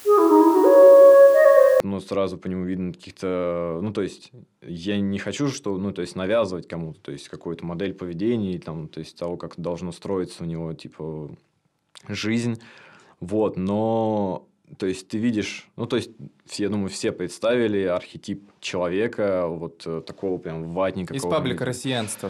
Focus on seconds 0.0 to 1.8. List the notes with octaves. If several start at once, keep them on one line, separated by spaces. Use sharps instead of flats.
G#4
E4
D#4
E4
F#4
C#5
D#5
C#5
C5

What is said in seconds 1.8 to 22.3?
ну, сразу по нему видно каких-то, ну, то есть, я не хочу, что, ну, то есть, навязывать кому-то, то есть, какую-то модель поведения, там, то есть, того, как должно строиться у него, типа, жизнь, вот, но, то есть, ты видишь, ну, то есть, я думаю, все представили архетип человека, вот э, такого прям ватника. Из паблика «Россиянство»